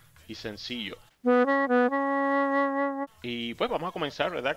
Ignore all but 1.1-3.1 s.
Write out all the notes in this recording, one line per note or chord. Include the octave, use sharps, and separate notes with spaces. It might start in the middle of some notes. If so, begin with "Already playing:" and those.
B3
C#4
B3
C#4